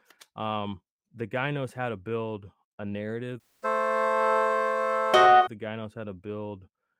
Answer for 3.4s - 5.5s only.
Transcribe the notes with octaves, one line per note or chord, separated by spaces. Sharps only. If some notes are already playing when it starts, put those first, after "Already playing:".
A3 A4 C5
F#4 D#5 F#5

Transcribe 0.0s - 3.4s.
Um, the guy knows how to build a narrative.